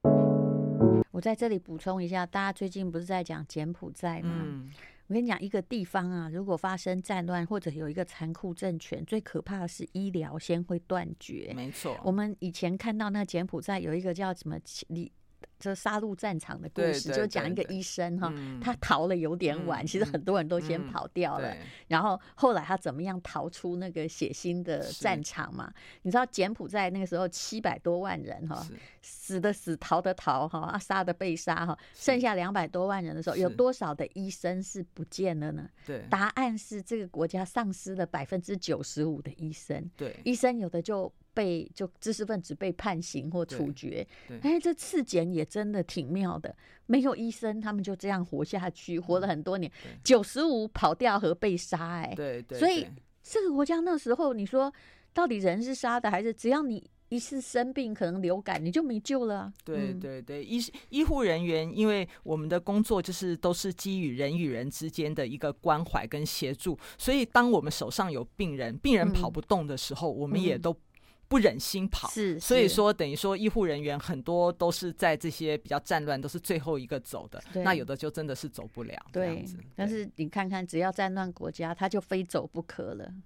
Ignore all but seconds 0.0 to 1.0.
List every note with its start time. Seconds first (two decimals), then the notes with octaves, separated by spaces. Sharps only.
0.04 D3 G#3 B3 C#5 E5
0.80 A2 F#3 A3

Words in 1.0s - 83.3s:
我在这里补充一下，大家最近不是在讲柬埔寨吗？嗯、我跟你讲，一个地方啊，如果发生战乱或者有一个残酷政权，最可怕的是医疗先会断绝。没错，我们以前看到那柬埔寨有一个叫什么李。这杀戮战场的故事，就讲一个医生哈，他逃了有点晚，其实很多人都先跑掉了，然后后来他怎么样逃出那个血腥的战场嘛？你知道柬埔寨那个时候七百多万人哈，死的死，逃的逃哈，啊杀的被杀哈，剩下两百多万人的时候，有多少的医生是不见了呢？对，答案是这个国家丧失了百分之九十五的医生。对，医生有的就。被就知识分子被判刑或处决，哎，这次检也真的挺妙的，没有医生，他们就这样活下去，活了很多年，九十五跑掉和被杀，哎，对对，所以这个国家那时候，你说到底人是杀的，还是只要你一次生病，可能流感你就没救了？对对对，医医护人员，因为我们的工作就是都是基于人与人之间的一个关怀跟协助，所以当我们手上有病人，病人跑不动的时候，我们也都。不忍心跑，是，所以说等于说医护人员很多都是在这些比较战乱，都是最后一个走的。那有的就真的是走不了。对，但是你看看，只要战乱国家，他就非走不可了。